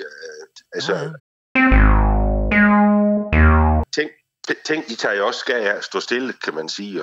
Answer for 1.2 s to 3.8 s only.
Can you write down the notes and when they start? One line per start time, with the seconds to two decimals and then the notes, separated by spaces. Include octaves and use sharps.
1.55 C4
1.71 G#1
2.51 G#3
3.33 D#2